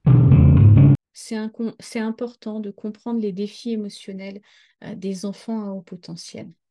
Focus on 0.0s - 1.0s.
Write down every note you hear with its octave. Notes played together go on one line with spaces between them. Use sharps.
B2 D3 E3
E2 C#3 G#3 A#3
G#2
C#3 G3 G#3 D4